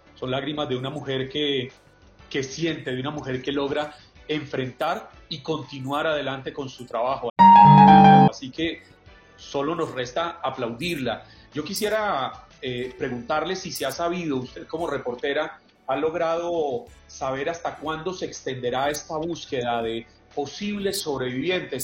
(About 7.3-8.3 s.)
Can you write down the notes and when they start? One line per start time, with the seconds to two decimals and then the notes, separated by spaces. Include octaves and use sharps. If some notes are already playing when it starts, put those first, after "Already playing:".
7.39 G3 A#5
7.56 G#5
7.64 D3
7.78 G#5
7.88 D#4 G5
8.04 G5
8.12 C4